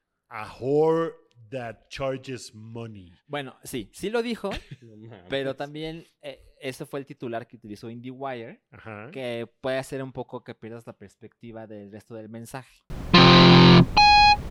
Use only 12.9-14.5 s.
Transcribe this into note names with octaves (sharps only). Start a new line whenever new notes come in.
C3 F3
G#5